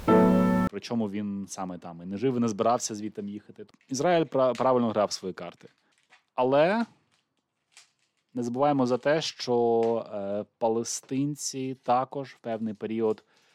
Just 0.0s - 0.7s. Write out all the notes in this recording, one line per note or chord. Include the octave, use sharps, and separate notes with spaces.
A2 F#3 B3 E4 A4